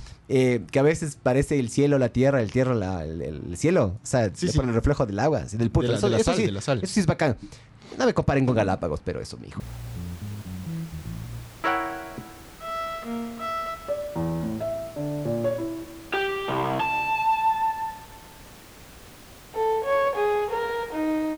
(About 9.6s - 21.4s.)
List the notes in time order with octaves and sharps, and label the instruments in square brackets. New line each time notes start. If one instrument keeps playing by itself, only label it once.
[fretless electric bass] A#1
F2
G#2
F#2
E3
D#2
A1
A#1
[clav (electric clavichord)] E4 A#4 C#5 E5 F#5 G5
[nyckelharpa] E5
A#3
E5
[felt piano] D5
E2
A2
E5
D3
A#2
C#5
E4
[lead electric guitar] G4
C2
A5
[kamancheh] A4
C#5
G#4
A#4
D#4